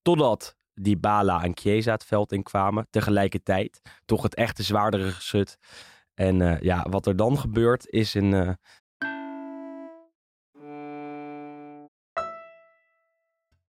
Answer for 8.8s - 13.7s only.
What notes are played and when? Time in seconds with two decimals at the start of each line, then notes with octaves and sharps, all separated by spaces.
9.02 C#4 E4 A5 G6
10.59 D3
12.17 E5 E6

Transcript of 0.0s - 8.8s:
Totdat Dybala en Chiesa het veld inkwamen. Tegelijkertijd toch het echte zwaardere geschut. En eh, ja, wat er dan gebeurt is een, eh,